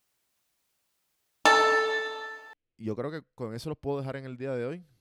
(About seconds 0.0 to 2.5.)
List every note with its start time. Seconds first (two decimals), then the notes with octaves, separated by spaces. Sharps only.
1.45 A4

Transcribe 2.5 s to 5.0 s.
yo creo que con eso los puedo dejar en el día de hoy.